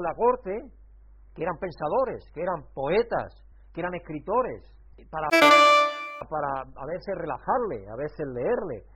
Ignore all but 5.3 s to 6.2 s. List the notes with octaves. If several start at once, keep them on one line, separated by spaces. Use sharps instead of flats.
E4
D4
D5